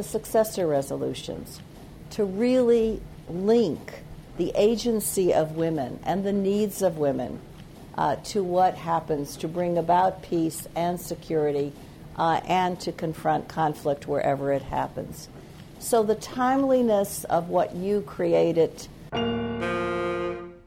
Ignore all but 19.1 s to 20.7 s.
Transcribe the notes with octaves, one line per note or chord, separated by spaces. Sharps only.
D1 A#3 F7
F3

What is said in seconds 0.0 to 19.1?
successor resolutions, to really link the agency of women and the needs of women uh, to what happens to bring about peace and security uh, and to confront conflict wherever it happens. So, the timeliness of what you created